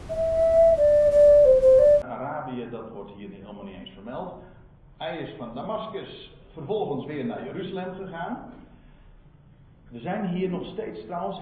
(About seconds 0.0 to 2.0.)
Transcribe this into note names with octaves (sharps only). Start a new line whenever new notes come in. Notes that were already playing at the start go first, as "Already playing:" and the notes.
E5
D5
D5
C5
C5
D5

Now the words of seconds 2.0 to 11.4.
Arabië, dat wordt hier helemaal niet eens vermeld. Hij is van Damascus vervolgens weer naar Jeruzalem gegaan. We zijn hier nog steeds trouwens